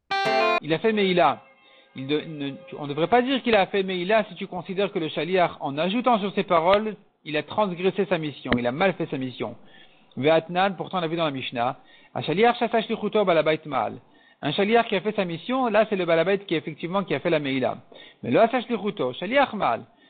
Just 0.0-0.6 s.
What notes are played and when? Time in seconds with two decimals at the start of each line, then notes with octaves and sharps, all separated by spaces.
0.11 G4
0.25 A3 C4
0.40 F4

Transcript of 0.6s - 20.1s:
il a fait Meïla? On ne devrait pas dire qu'il a fait Meïla si tu considères que le chaliar, en ajoutant sur ses paroles, il a transgressé sa mission, il a mal fait sa mission. Ve'atnan, pourtant on l'a vu dans la Mishnah, un chaliar balabait mal. Un chaliar qui a fait sa mission, là c'est le balabait qui effectivement qui a fait la Meïla. Mais le hasash chaliar mal.